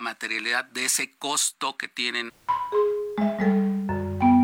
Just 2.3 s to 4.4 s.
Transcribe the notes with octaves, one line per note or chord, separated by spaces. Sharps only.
B5 C6
G#4 C6
G#3 E5
G3 G#3 A4
F#2 D3
B3 G5